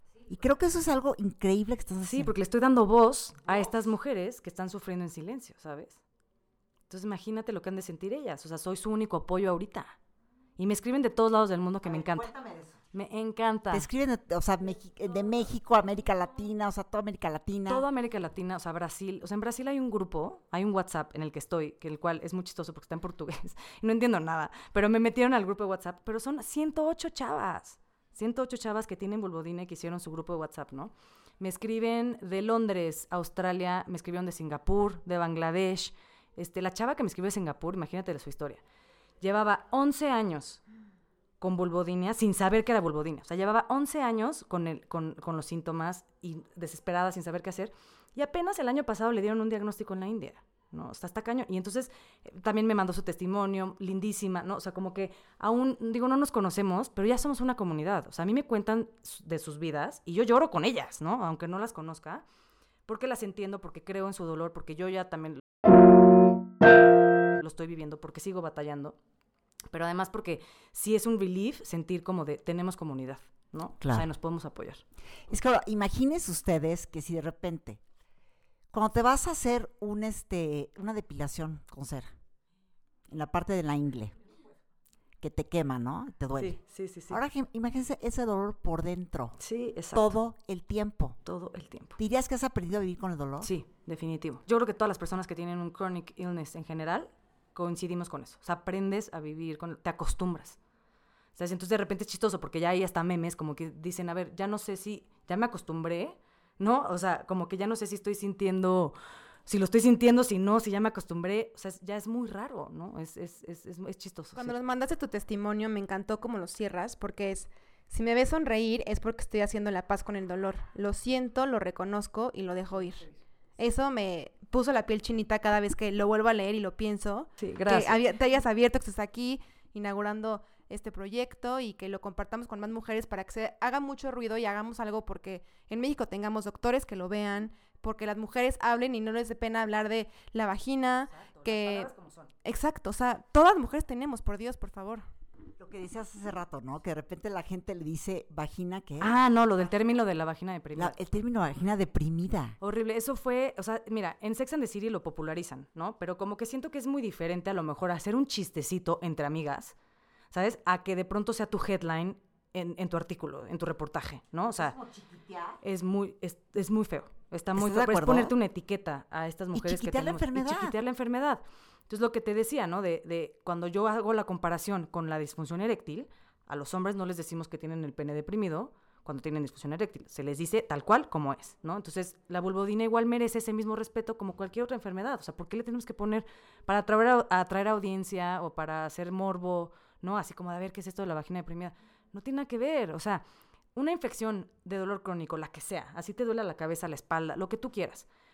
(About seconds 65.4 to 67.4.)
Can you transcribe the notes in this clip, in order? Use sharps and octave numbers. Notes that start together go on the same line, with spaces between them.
F#3 A#3 F4 E5
F3 A#4 E5 G6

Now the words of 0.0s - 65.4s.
Y creo que eso es algo increíble que estás haciendo. Sí, porque le estoy dando voz a estas mujeres que están sufriendo en silencio, ¿sabes? Entonces imagínate lo que han de sentir ellas. O sea, soy su único apoyo ahorita. Y me escriben de todos lados del mundo que me encanta. Cuéntame de eso. Me encanta. Te escriben, de- o sea, de México, América Latina, o sea, toda América Latina. Toda América Latina, o sea, Brasil. O sea, en Brasil hay un grupo, hay un WhatsApp en el que estoy, que el cual es muy chistoso porque está en portugués. Y no entiendo nada. Pero me metieron al grupo de WhatsApp. Pero son 108 chavas. 108 chavas que tienen Bulbodina y que hicieron su grupo de WhatsApp, ¿no? Me escriben de Londres, Australia, me escribieron de Singapur, de Bangladesh. Este, la chava que me escribió de Singapur, imagínate su historia. Llevaba 11 años con vulvodinia sin saber que era vulvodinia. O sea, llevaba 11 años con, el, con, con los síntomas y desesperada sin saber qué hacer. Y apenas el año pasado le dieron un diagnóstico en la India. ¿no? Está cañón. Y entonces eh, también me mandó su testimonio, lindísima, ¿no? O sea, como que aún, digo, no nos conocemos, pero ya somos una comunidad. O sea, a mí me cuentan de sus vidas y yo lloro con ellas, ¿no? Aunque no las conozca, porque las entiendo, porque creo en su dolor, porque yo ya también